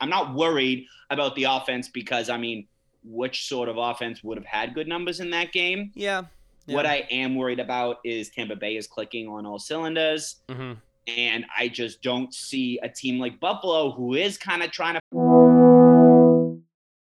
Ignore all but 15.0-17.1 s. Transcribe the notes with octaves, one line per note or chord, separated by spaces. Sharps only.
E3 B3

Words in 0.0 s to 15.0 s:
I'm not worried about the offense because I mean, which sort of offense would have had good numbers in that game? Yeah. yeah. What I am worried about is Tampa Bay is clicking on all cylinders. hmm And I just don't see a team like Buffalo, who is kind of trying to